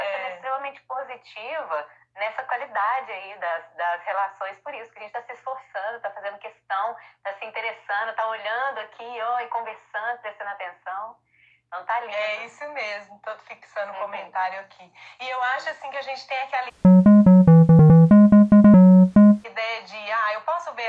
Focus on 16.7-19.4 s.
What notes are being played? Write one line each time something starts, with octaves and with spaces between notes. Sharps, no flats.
F#3
G#3
F#3
E3
E3
D#3
E3
G#3
G#3
G#3
G#3
F#3
G#3